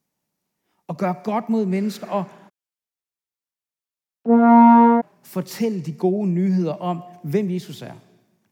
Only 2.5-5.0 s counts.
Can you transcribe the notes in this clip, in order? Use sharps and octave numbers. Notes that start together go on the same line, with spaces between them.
A#3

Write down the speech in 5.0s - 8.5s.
fortælle de gode nyheder om, hvem Jesus er.